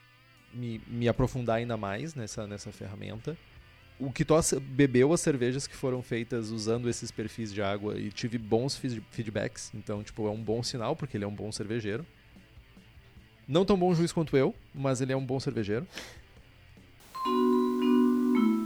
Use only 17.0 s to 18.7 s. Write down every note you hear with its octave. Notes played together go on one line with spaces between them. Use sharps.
C6
B3 D4 F#4 B5
B5
B3 D4 F#4
A3 E4